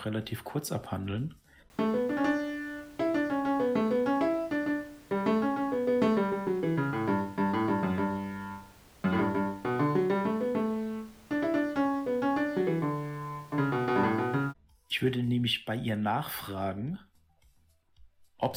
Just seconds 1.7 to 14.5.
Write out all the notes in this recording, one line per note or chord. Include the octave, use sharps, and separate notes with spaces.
A3
B3
D4
C#4
D4
E4
D4
C#4
C#4
B3
A3
B3
C#4
E4
D4
D4
G3
A3
C#4
C#4
B3
B3
A3
G3
G3
F#3
E3
C#3
A2
G2
G2
A2
G2
F#2
G2
F#2
A2
G2
G2
B2
D3
F#3
G3
A3
B3
A3
D4
E4
D4
C#4
B3
C#4
D4
F#3
E3
D3
D3
C#3
B2
B2
G2
A2
B2
C#3